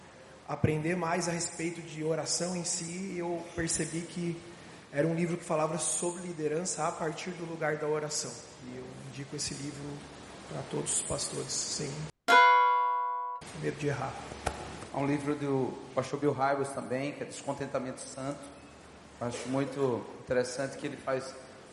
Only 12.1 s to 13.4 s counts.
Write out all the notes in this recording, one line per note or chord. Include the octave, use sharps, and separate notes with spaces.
B4 C#5 F5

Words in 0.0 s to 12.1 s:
aprender mais a respeito de oração em si, e eu percebi que era um livro que falava sobre liderança a partir do lugar da oração. E eu indico esse livro para todos os pastores, sem